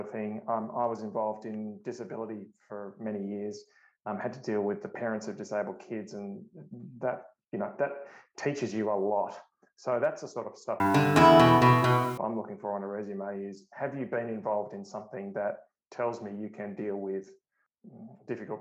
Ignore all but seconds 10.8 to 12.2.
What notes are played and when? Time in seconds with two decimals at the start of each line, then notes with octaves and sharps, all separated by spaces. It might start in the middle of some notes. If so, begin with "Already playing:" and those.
Already playing: G2
10.94 D3
11.16 E2 E4
11.39 B2
11.62 B2
11.84 B2